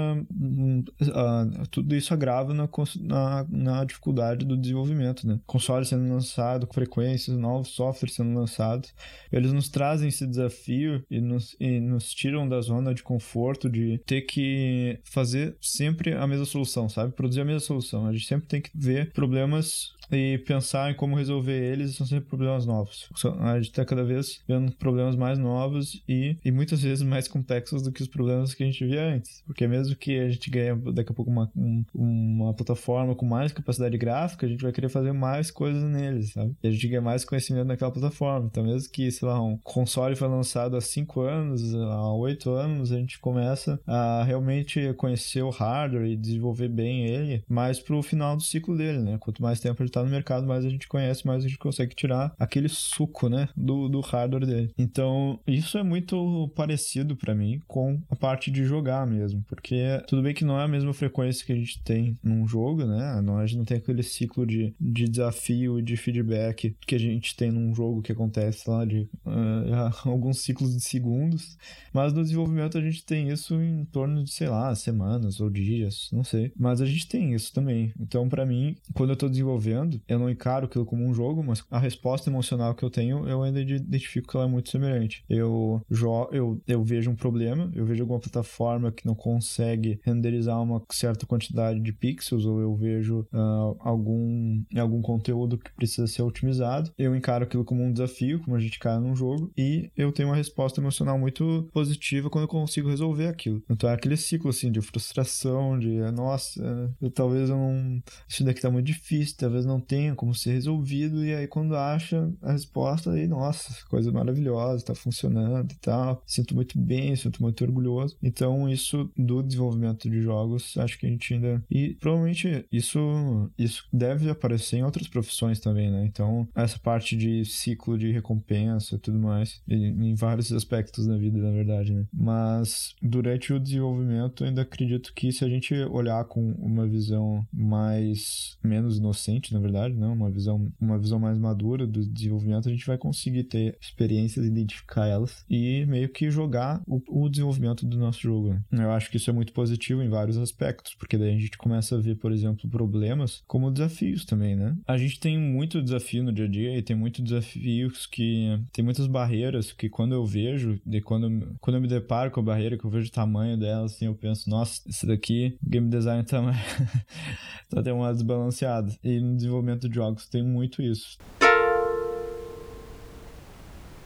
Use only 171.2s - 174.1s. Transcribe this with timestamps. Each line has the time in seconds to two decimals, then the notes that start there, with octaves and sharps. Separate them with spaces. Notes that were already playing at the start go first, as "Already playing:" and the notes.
171.41 F4 A4 A#4 F5